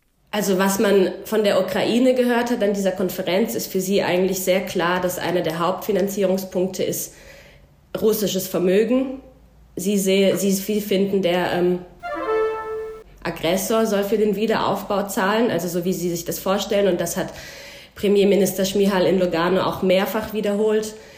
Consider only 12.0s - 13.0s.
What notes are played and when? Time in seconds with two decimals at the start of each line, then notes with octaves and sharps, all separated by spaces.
12.04 F5
12.09 D5
12.15 E4
12.21 C5
12.26 A4